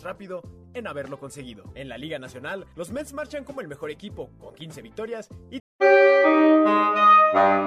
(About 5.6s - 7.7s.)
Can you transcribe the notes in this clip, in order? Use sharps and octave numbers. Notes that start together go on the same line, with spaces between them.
C#4 G4
D#4
G#3
D#5
G2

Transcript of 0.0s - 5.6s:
rápido en haberlo conseguido. En la Liga Nacional, los Mets marchan como el mejor equipo, con 15 victorias y